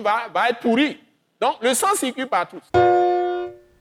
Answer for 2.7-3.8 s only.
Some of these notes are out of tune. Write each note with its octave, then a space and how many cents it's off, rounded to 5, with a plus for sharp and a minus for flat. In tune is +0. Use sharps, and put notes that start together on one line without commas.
F4 +35 B4 -5 D5 +0